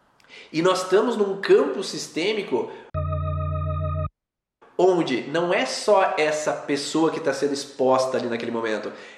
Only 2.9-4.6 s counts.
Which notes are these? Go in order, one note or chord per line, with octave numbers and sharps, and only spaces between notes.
F2 D3 D#5 D#6